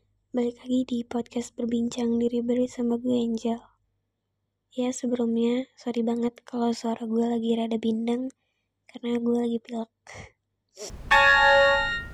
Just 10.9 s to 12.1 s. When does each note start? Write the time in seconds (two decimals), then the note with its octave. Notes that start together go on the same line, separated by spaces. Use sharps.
11.11 C#5 G#5 A5 F6 A#6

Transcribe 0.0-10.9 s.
balik lagi di podcast berbincang diri bersama gue Angel. Ya sebelumnya, sorry banget kalau suara gue lagi rada bindeng karena gue lagi pilek.